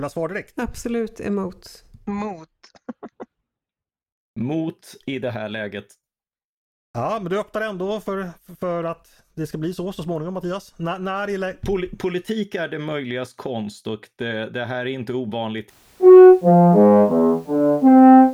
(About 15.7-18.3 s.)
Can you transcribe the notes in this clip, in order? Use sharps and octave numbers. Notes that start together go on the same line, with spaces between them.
F#4
F3
G#2
E2
D3
C4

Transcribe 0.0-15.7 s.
vill ha svar direkt. Absolut emot. Mot. Mot i det här läget. Ja, men du öppnar ändå för, för att det ska bli så så småningom Mattias. N när är Pol- politik är det möjligas konst och det, det här är inte ovanligt